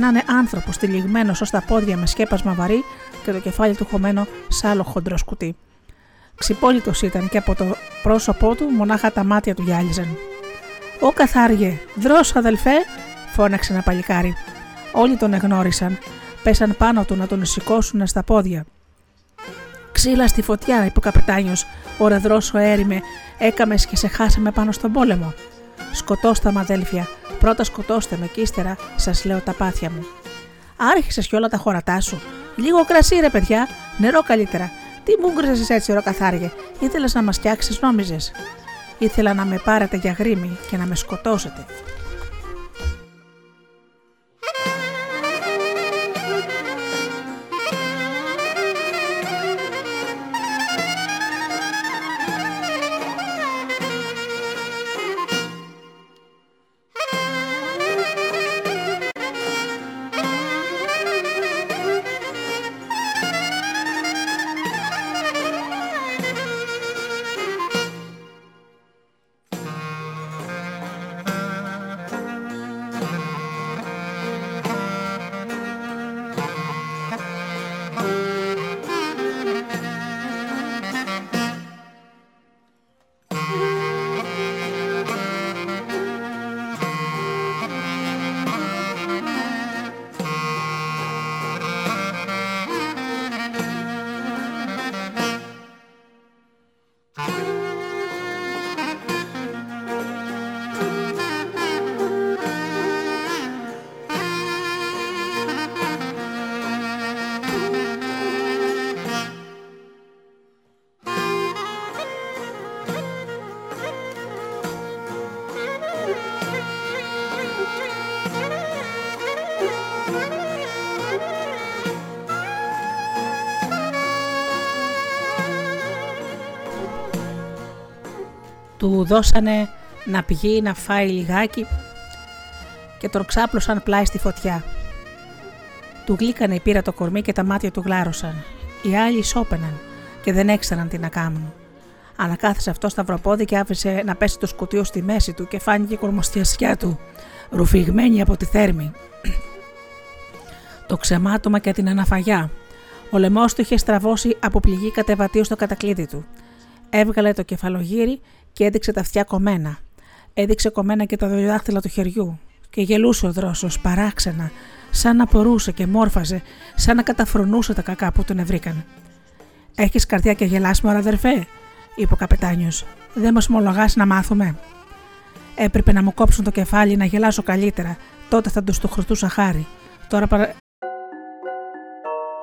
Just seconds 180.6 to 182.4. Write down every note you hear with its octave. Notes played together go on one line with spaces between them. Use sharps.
F#4 C5 F#5
D#4
F#4 C5 F#5
D#4
A#4 D#5 A#5 C#6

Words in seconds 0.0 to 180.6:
να είναι άνθρωπος τυλιγμένος ως τα πόδια με σκέπασμα βαρύ και το κεφάλι του χωμένο σ' άλλο χοντρό σκουτί. Ξυπόλυτος ήταν και από το πρόσωπό του μονάχα τα μάτια του γυάλιζαν. Ω καθάριε, δρόσο αδελφέ, φώναξε ένα παλικάρι. Όλοι τον εγνώρισαν. Πέσαν πάνω του να τον σηκώσουν στα πόδια. Ξύλα στη φωτιά, είπε ο καπετάνιος. Ο ρεδρό ο έρημε, έκαμες και σε χάσαμε πάνω στον πόλεμο. Σκοτώστε με, αδέλφια. Πρώτα σκοτώστε με και ύστερα σας λέω τα πάθια μου. Άρχισες κι όλα τα χωρατά σου. Λίγο κρασί, ρε παιδιά. Νερό καλύτερα. Τι μου γκρίζεσαι έτσι, καθάριε. Ήθελες να μας φτιάξεις, νόμιζες. Ήθελα να με πάρετε για γρήμη και να με σκοτώσετε. Του δώσανε να πηγεί να φάει λιγάκι και τον ξάπλωσαν πλάι στη φωτιά. Του γλύκανε η πύρα το κορμί και τα μάτια του γλάρωσαν. Οι άλλοι σώπαιναν και δεν έξεραν τι να κάνουν. Ανακάθισε αυτό σταυροπόδι και άφησε να πέσει το σκουτίο στη μέση του και φάνηκε η κορμοστιασιά του, ρουφηγμένη από τη θέρμη. το ξεμάτωμα και την αναφαγιά. Ο λαιμός του είχε στραβώσει από πληγή κατεβατίου στο κατακλείδι του. Έβγαλε το κεφαλογύρι και έδειξε τα αυτιά κομμένα. Έδειξε κομμένα και τα δάχτυλα του χεριού. Και γελούσε ο δρόσος παράξενα, σαν να πορούσε και μόρφαζε, σαν να καταφρονούσε τα κακά που τον ευρήκαν. Έχεις καρδιά και γελάς, μωρά αδερφέ, είπε ο καπετάνιος. Δεν μας μολογά να μάθουμε. Έπρεπε να μου κόψουν το κεφάλι να γελάσω καλύτερα, τότε θα τους το χρωστούσα χάρη. Τώρα